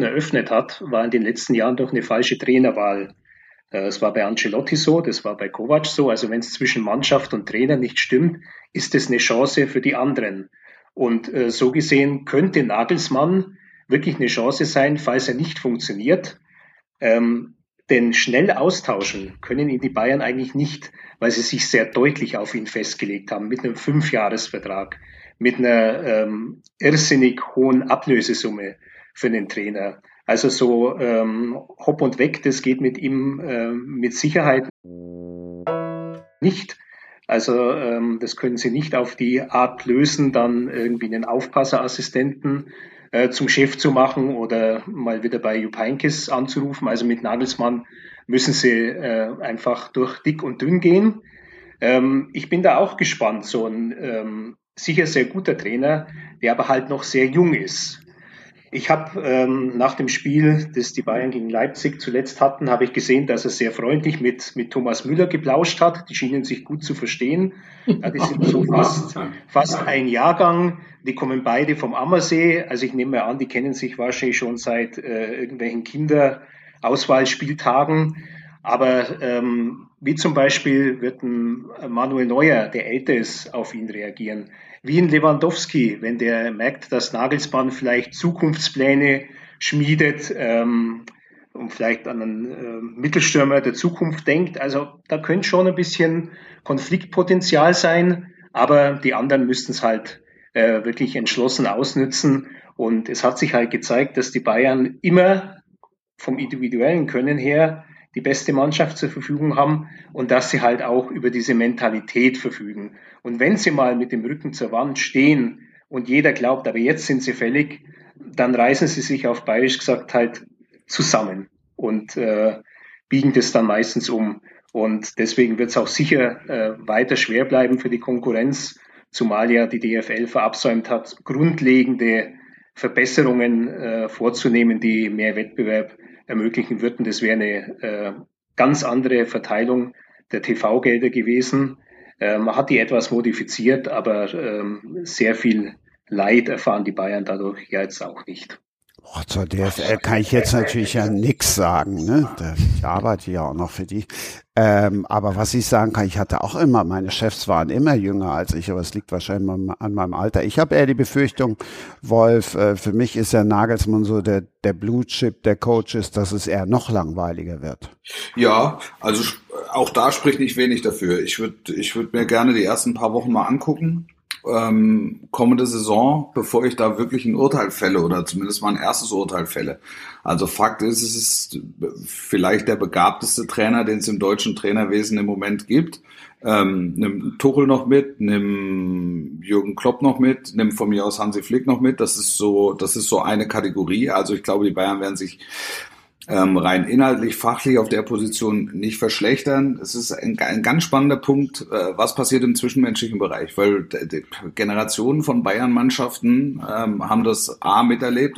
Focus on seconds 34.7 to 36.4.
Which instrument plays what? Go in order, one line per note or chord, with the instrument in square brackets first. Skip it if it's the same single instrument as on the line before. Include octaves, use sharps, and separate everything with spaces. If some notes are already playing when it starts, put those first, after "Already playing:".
[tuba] F2
[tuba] E3 [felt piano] B4 C#5 E5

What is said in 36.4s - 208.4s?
nicht. Also ähm, das können Sie nicht auf die Art lösen, dann irgendwie einen Aufpasserassistenten äh, zum Chef zu machen oder mal wieder bei Jupp Heynckes anzurufen. Also mit Nagelsmann müssen sie äh, einfach durch dick und dünn gehen. Ähm, ich bin da auch gespannt, so ein ähm, sicher sehr guter Trainer, der aber halt noch sehr jung ist. Ich habe ähm, nach dem Spiel, das die Bayern gegen Leipzig zuletzt hatten, habe ich gesehen, dass er sehr freundlich mit, mit Thomas Müller geplauscht hat. Die schienen sich gut zu verstehen. Ja, die sind so fast, fast ein Jahrgang. Die kommen beide vom Ammersee. Also ich nehme an, die kennen sich wahrscheinlich schon seit äh, irgendwelchen Kinder, Auswahlspieltagen. Aber ähm, wie zum Beispiel wird ein Manuel Neuer, der älter ist, auf ihn reagieren. Wie ein Lewandowski, wenn der merkt, dass Nagelsmann vielleicht Zukunftspläne schmiedet ähm, und vielleicht an einen äh, Mittelstürmer der Zukunft denkt. Also da könnte schon ein bisschen Konfliktpotenzial sein, aber die anderen müssten es halt äh, wirklich entschlossen ausnützen. Und es hat sich halt gezeigt, dass die Bayern immer vom individuellen Können her die beste Mannschaft zur Verfügung haben und dass sie halt auch über diese Mentalität verfügen. Und wenn sie mal mit dem Rücken zur Wand stehen und jeder glaubt, aber jetzt sind sie fällig, dann reißen sie sich auf Bayerisch gesagt halt zusammen und äh, biegen das dann meistens um. Und deswegen wird es auch sicher äh, weiter schwer bleiben für die Konkurrenz, zumal ja die DFL verabsäumt hat, grundlegende Verbesserungen äh, vorzunehmen, die mehr Wettbewerb ermöglichen würden. Das wäre eine äh, ganz andere Verteilung der TV-Gelder gewesen. Äh, man hat die etwas modifiziert, aber ähm, sehr viel Leid erfahren die Bayern dadurch ja jetzt auch nicht. Oh, zur DFL kann ich jetzt natürlich ja nichts sagen. Ne? Ich arbeite ja auch noch für die. Ähm, aber was ich sagen kann, ich hatte auch immer, meine Chefs waren immer jünger als ich, aber es liegt wahrscheinlich an meinem Alter. Ich habe eher die Befürchtung, Wolf, äh, für mich ist der Nagelsmann so der, der Blue Chip der Coaches, dass es eher noch langweiliger wird. Ja, also auch da spricht nicht wenig dafür. Ich würde ich würd mir gerne die ersten paar Wochen mal angucken ähm, kommende Saison, bevor ich da wirklich ein Urteil fälle oder zumindest mal ein erstes Urteil fälle. Also Fakt ist, es ist vielleicht der begabteste Trainer, den es im deutschen Trainerwesen im Moment gibt. Ähm, nimm Tuchel noch mit, nimm Jürgen Klopp noch mit, nimm von mir aus Hansi Flick noch mit. Das ist so, das ist so eine Kategorie. Also ich glaube, die Bayern werden sich ähm, rein inhaltlich, fachlich auf der Position nicht verschlechtern. Es ist ein, ein ganz spannender Punkt, äh, was passiert im zwischenmenschlichen Bereich, weil Generationen von Bayern-Mannschaften ähm, haben das A miterlebt